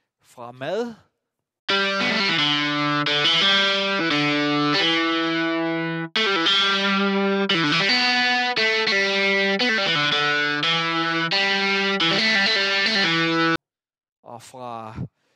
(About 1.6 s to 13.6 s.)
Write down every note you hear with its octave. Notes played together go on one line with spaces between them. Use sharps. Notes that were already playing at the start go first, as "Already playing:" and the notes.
G3
B3
A3
G3
E3
D3
D3
E3
G3
E3
D3
G3
E3
A3
G3
E3
G3
G3
E3
D3
E3
G3
B3
A3
A3
G3
B3
A3
G3
E3
D3
D3
E3
G3
E3
G3
A3
G3
A3
G3
A3
G3
E3